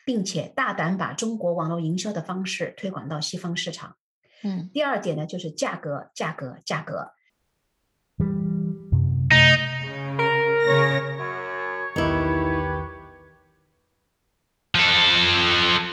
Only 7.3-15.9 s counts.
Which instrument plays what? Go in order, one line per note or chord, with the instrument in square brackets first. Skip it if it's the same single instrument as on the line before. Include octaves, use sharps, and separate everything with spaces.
[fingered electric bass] E3 G3
F#2 C3
[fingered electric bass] C3 A3 [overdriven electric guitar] D#4
[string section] C#3
[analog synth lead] A#4
[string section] C#3 C#5 A#6
[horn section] F#2 [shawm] C#5
[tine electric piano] B1 E2 D#3 [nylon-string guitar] D#4 E4 [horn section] G4 B4
[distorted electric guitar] F3 A4